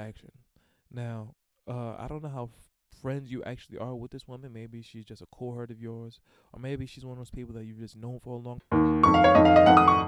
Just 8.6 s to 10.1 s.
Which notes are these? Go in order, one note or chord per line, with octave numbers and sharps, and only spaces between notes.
D#2 D#3
F2 D#3 C#6
F5
C#5
F2 D#3 D#5
F5
D#5
F2 D#3 F#5
D#6
C#6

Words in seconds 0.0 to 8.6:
action. Now, uh, I don't know how f- friends you actually are with this woman. Maybe she's just a cohort of yours, or maybe she's one of those people that you've just known for a long